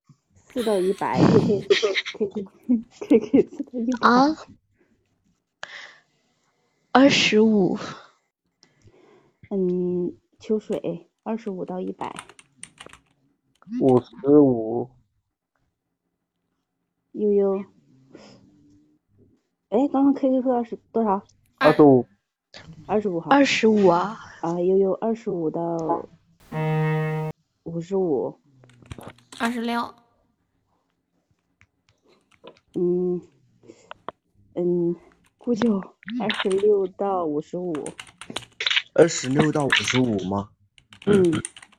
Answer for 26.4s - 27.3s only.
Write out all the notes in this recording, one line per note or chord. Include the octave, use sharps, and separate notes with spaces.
D#3